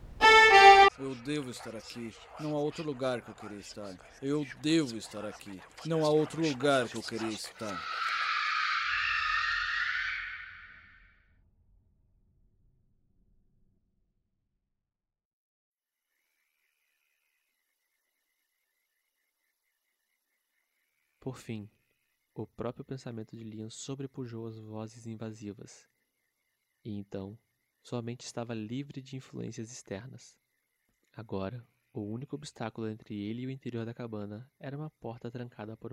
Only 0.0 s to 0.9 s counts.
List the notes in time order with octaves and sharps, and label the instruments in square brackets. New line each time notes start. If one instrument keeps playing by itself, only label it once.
[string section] A4
G4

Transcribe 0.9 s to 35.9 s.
Eu devo estar aqui. Não há outro lugar que eu queria estar. Eu devo estar aqui. Não há outro lugar que eu queria estar. Por fim, o próprio pensamento de Liam sobrepujou as vozes invasivas. E então, sua mente estava livre de influências externas. Agora, o único obstáculo entre ele e o interior da cabana era uma porta trancada por